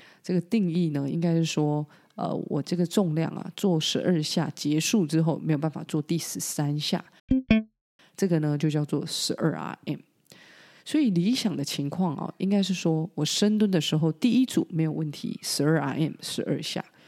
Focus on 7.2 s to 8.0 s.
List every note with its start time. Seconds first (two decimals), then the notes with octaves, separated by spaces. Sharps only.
7.31 C4
7.51 A3